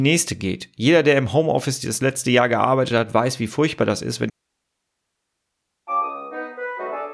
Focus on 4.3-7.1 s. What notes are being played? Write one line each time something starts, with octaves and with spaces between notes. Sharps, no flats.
C#4 F4 G4 A5 D6
C#2 D#6
B3 D#4
B4
F#3 G#3 A3 B3 D#4 F#4
D4 G#4 A4 D5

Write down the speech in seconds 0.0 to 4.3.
nächste geht. Jeder, der im Homeoffice das letzte Jahr gearbeitet hat, weiß, wie furchtbar das ist, wenn